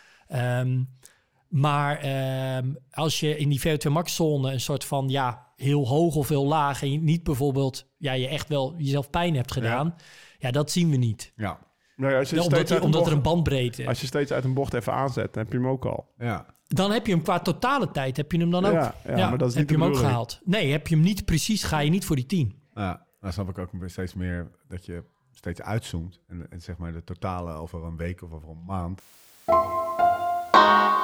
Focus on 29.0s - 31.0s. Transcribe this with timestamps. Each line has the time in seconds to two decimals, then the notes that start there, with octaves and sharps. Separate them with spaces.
29.48 E5 C6
29.99 F5
30.54 G#3 D#4 F#4 C#6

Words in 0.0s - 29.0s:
Ehm, maar ehm, als je in die VO2 max zone een soort van ja, heel hoog of heel laag en je niet bijvoorbeeld ja, je echt wel jezelf pijn hebt gedaan, ja, dat zien we niet. Ja, Nou ja, als je Ja, omdat, die- een omdat er een bandbreedte Als je steeds uit een bocht even aanzet, dan heb je hem ook al. ja. Dan heb je hem qua totale tijd, heb je hem dan ook. Ja, ja, maar dat is heb je hem ook gehaald. Nee, heb je hem niet precies, ga je niet voor die 10. Ja, dan snap ik ook steeds meer dat je steeds uitzoomt. En, en zeg maar de totale over een week of over een maand.